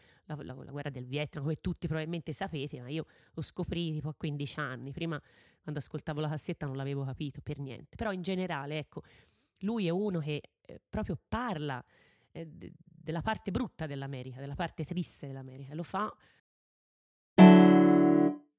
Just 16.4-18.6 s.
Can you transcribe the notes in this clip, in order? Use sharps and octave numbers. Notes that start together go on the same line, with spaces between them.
D3 F#3 E4 A5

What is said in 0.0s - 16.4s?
la, la, la, guerra del Vietnam, come tutti probabilmente sapete, ma io lo scoprì tipo a 15 anni, prima quando ascoltavo la cassetta non l'avevo capito per niente, però in generale, ecco, lui è uno che eh, proprio parla eh, de, della parte brutta dell'America, della parte triste dell'America, e lo fa